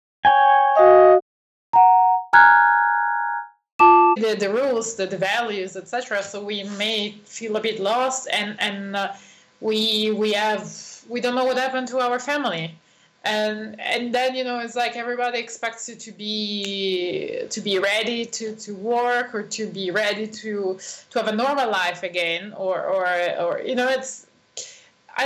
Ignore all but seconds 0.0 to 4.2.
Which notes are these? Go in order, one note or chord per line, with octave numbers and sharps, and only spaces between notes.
C#5 G5 G#5
F#4 D#5 F5
F#5 A#5
G#5 A#5 F6 F#6 G#6
F4 A5 D6 E7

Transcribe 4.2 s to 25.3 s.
the, the rules, the, the values, etc. So we may feel a bit lost, and and uh, we we have we don't know what happened to our family, and and then you know it's like everybody expects you to be to be ready to, to work or to be ready to to have a normal life again, or or or you know it's I